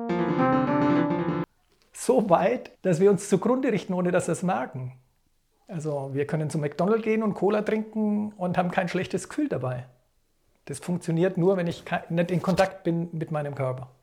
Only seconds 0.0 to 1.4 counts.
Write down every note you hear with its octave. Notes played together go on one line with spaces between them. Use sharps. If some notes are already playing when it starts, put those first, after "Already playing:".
Already playing: A#3
F3
E3
D3
C3 C4
D3
C3 D4
D3
F3
E3
F3
E3
D3